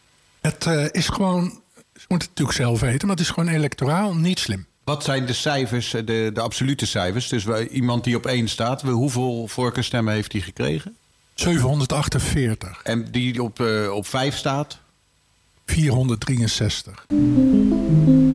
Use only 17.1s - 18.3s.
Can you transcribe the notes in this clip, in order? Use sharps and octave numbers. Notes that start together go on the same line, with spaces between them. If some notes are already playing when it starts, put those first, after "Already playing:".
Already playing: G#3 D4
B2
C4
G#3
E4
D#3
C4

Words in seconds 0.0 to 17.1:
Het is gewoon Ze moeten het natuurlijk zelf weten, maar het is gewoon electoraal niet slim. Wat zijn de cijfers, eh, de, de absolute cijfers? Dus iemand die op één staat, we- hoeveel voorkeurstemmen heeft hij gekregen? 748, En die op, eh, op vijf staat? 463.